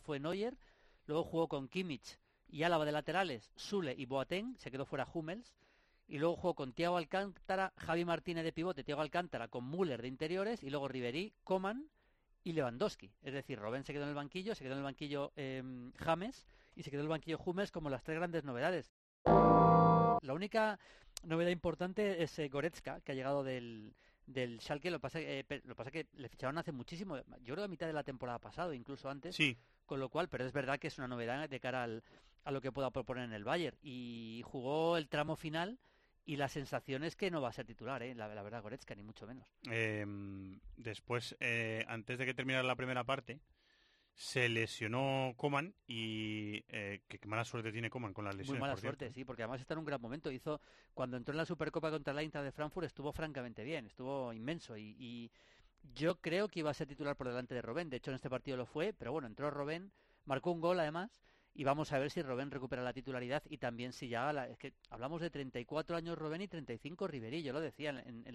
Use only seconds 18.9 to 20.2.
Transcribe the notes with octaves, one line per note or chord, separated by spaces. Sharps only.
A1 G#2 G3 A#3 B4